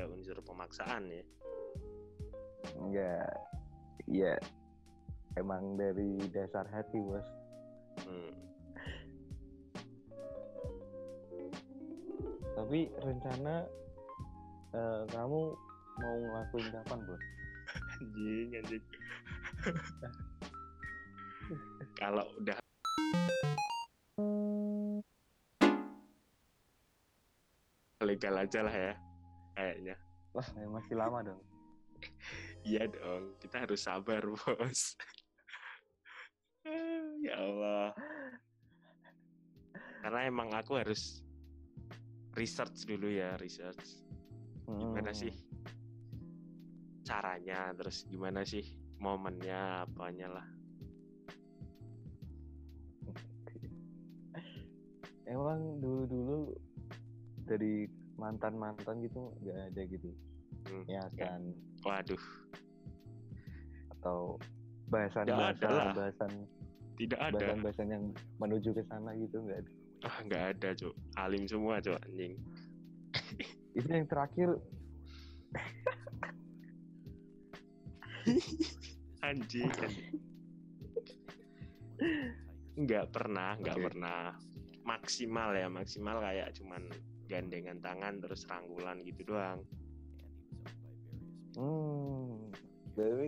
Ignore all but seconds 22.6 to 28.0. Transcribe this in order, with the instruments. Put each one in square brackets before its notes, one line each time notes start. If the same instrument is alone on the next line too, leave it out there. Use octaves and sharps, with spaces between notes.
[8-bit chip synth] E6
D#4
F3
C5
D3
G#5
A#5
[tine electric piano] G#3
[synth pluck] G#3 B3 C#4 D4 F4 G#4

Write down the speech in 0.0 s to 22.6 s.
ada unsur pemaksaan ya? enggak iya. Emang dari dasar hati bos. Hmm. tapi rencana eh, kamu mau ngelakuin kapan bos? Anjing anjing. Kalau udah